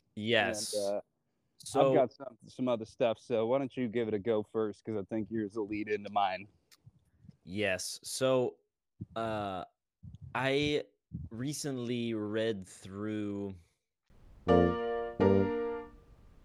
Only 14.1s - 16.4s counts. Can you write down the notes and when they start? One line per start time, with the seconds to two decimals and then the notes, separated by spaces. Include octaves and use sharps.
14.48 F2 A#3 F4 A#4 D5
15.20 G2 A#3 D4 A#4